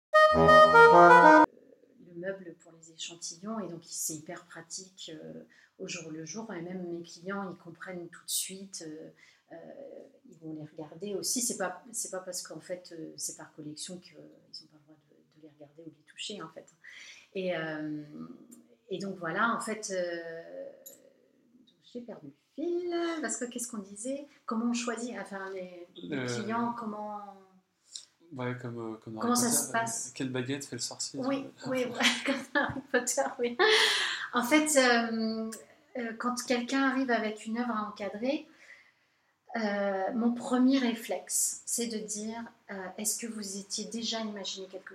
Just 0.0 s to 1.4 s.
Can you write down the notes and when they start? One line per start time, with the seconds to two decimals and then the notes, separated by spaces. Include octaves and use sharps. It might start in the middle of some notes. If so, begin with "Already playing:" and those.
0.14 D#5
0.33 E2
0.47 D#5
0.74 A#4
0.92 F3
1.09 B4
1.23 D#4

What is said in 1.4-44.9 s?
meuble pour les échantillons et donc c'est hyper pratique au jour le jour et même mes clients ils comprennent tout de suite. ils vont les regarder aussi. C'est pas c'est pas parce qu'en fait c'est par collection qu'ils ont pas regarder ou les toucher en fait. Et, euh, et donc voilà, en fait, euh, j'ai perdu le fil parce que qu'est-ce qu'on disait? Comment on choisit, enfin les, clients, comment Ouais, comme, euh, Comment ça se passe Quelle baguette fait le sorcier Oui, oui, comme Harry Potter, oui. En fait, quand quelqu'un arrive avec une œuvre à encadrer, euh, mon premier réflexe, c'est de dire euh, est-ce que vous étiez déjà imaginé quelque